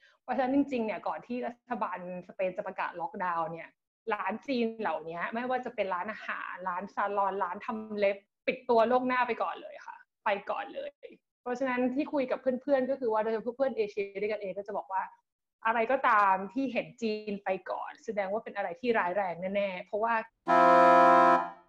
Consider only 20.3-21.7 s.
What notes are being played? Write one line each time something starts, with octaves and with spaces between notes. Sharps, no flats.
F3 C4 E4 F4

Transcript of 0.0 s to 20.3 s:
เพราะฉะนั้นจริงๆเนี่ยก่อนที่รัฐบาลสเปนจะประกาศล็อกดาวน์เนี่ยร้านจีนเหล่านี้ไม่ว่าจะเป็นร้านอาหารร้านซาลอนร้านทำเล็บปิดตัวโลกหน้าไปก่อนเลยค่ะ ไปก่อนเลยเพราะฉะนั้นที่คุยกับเพื่อนๆก็คือว่าโดยเฉพาะเพื่อนเอเชียด้วยกันเองก็จะบอกว่าอะไรก็ตามที่เห็นจีนไปก่อน แสดงว่าเป็นอะไรที่ร้ายแรงแน่ๆ เพราะว่า